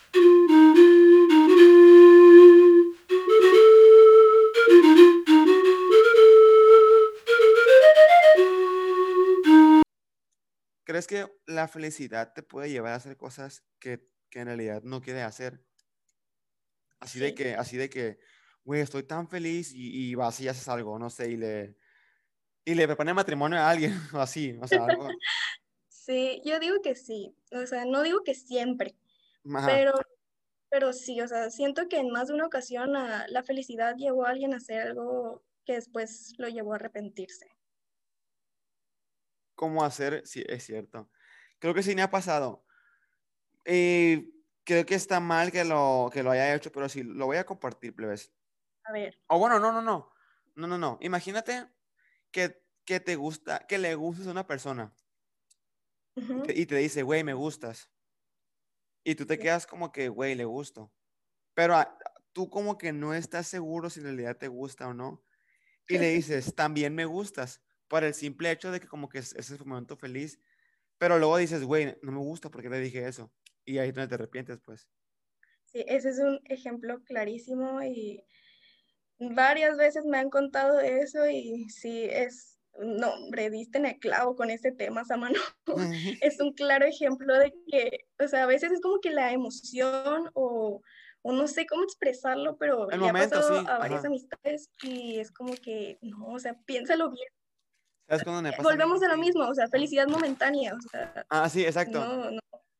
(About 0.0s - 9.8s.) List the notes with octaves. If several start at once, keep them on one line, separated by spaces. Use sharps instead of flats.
F#4
F4
D#4
F4
D#4
F#4
F4
F#4
A4
F#4
A4
A#4
F4
D#4
F4
D#4
F#4
F#4
A4
A#4
A4
A#4
A4
A#4
C5
D#5
D#5
F5
D#5
F#4
D#4